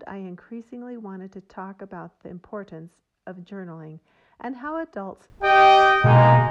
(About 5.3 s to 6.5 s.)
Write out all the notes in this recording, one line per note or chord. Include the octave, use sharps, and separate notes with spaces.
G4 D#5 G5
B2 G#3 A#3 D#4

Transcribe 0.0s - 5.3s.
I increasingly wanted to talk about the importance of journaling and how adults